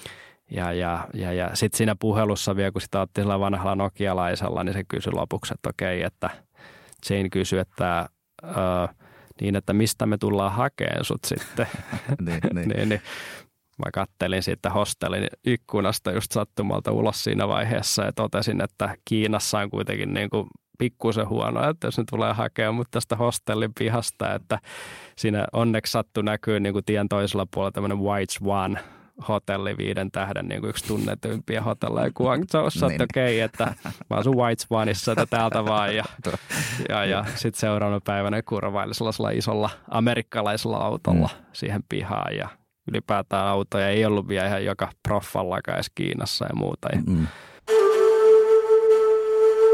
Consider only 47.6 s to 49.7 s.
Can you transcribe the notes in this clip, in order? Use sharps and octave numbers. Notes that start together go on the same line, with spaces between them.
A4
G4
A4
A4